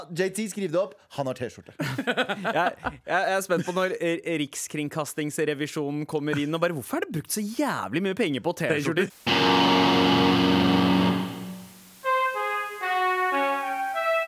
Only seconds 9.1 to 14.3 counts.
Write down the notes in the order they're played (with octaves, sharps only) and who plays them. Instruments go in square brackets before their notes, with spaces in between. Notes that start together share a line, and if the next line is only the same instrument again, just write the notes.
[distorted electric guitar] F#2 A#2
[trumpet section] C5
G#4
F#4
C#4
G5
E5